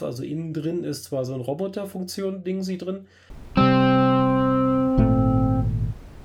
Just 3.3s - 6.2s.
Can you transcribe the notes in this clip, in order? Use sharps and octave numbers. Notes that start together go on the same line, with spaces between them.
C3 G3 C4
G#1 A#2 A3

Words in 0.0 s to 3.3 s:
Also innen drin ist zwar so ein Roboterfunktion-Ding sie drin,